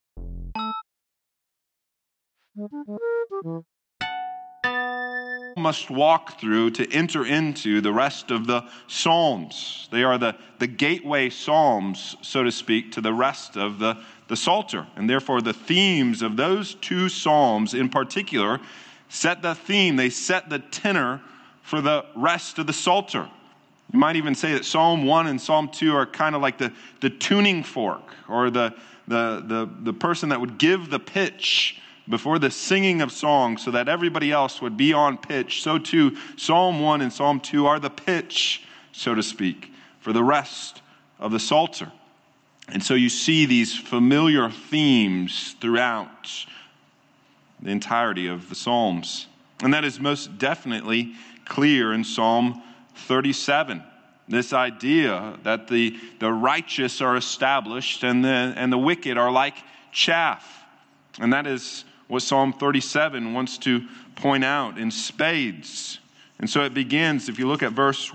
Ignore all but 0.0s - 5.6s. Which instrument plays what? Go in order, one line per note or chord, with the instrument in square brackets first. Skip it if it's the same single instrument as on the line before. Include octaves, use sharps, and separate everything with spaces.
[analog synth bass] F1
[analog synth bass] A3 [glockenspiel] A5 E6
[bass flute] G#3
D4
G#3
A#4
G4
E3
[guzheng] F#5 A5
[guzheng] B3 [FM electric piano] A6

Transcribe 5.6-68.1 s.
must walk through to enter into the rest of the Psalms. They are the, the gateway Psalms, so to speak, to the rest of the, the Psalter. And therefore, the themes of those two Psalms in particular set the theme, they set the tenor for the rest of the Psalter. You might even say that Psalm 1 and Psalm 2 are kind of like the, the tuning fork or the, the, the, the person that would give the pitch before the singing of songs so that everybody else would be on pitch. So too, Psalm 1 and Psalm 2 are the pitch, so to speak, for the rest of the Psalter. And so you see these familiar themes throughout the entirety of the Psalms. And that is most definitely clear in Psalm 37. This idea that the, the righteous are established and the, and the wicked are like chaff. And that is what Psalm 37 wants to point out in spades. And so it begins, if you look at verse